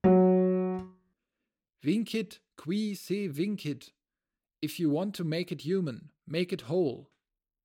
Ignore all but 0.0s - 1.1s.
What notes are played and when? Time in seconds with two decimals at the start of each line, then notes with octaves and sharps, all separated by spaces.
0.04 F#3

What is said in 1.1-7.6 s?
Vincit qui se vincit. If you want to make it human, make it whole.